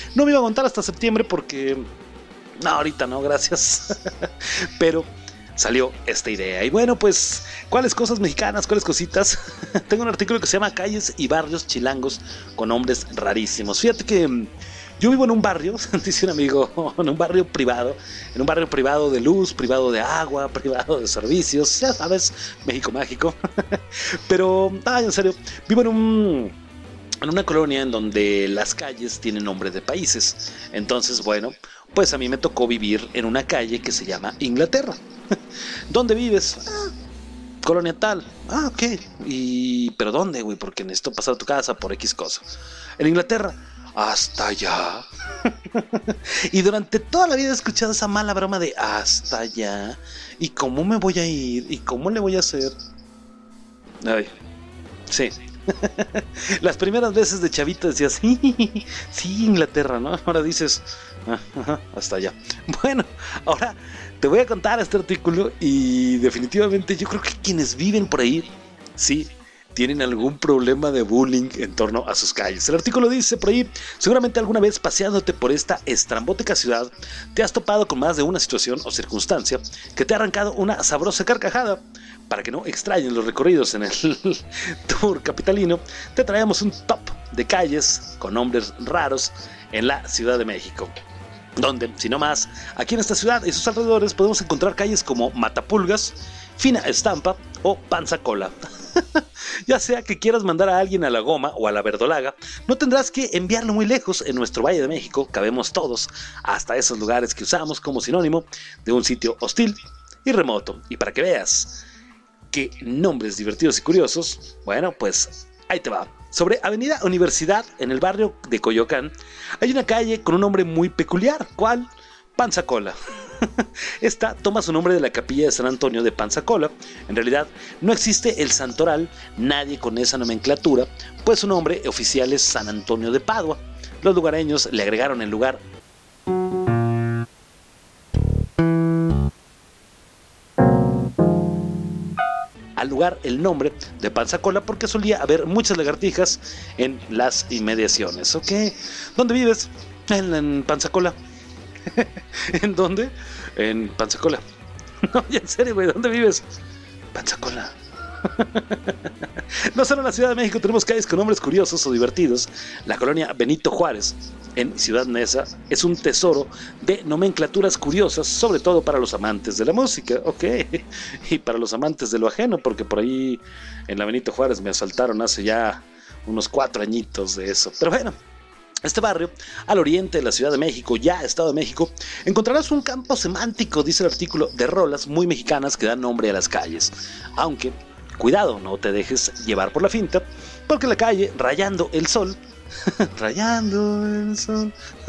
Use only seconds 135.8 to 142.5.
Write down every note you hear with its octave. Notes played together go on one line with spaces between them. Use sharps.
F#3
F#3
A#2
D1
E3
C#2
C#2 B2 F#3 A#3 C4
F#2 D#3 F3 G#3
F5 F#5 D#6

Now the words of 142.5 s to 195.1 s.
al lugar el nombre de Panzacola porque solía haber muchas lagartijas en las inmediaciones. ¿Ok? ¿Dónde vives? En, Panzacola. ¿En dónde? En Panzacola. No, en serio, güey, ¿dónde vives? Panzacola. no solo en la Ciudad de México tenemos calles con nombres curiosos o divertidos. La colonia Benito Juárez, en Ciudad Neza, es un tesoro de nomenclaturas curiosas, sobre todo para los amantes de la música, ok, y para los amantes de lo ajeno, porque por ahí en la Benito Juárez me asaltaron hace ya unos cuatro añitos de eso. Pero bueno, este barrio, al oriente de la Ciudad de México, ya Estado de México, encontrarás un campo semántico, dice el artículo, de rolas muy mexicanas que dan nombre a las calles. Aunque, cuidado, no te dejes llevar por la finta, porque la calle Rayando el Sol, Rayando el Sol,